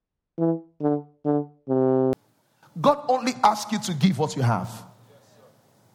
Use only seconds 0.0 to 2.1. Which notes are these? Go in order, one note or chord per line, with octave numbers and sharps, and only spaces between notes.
E3
D3
D3
C3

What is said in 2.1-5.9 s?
God only asks you to give what you have.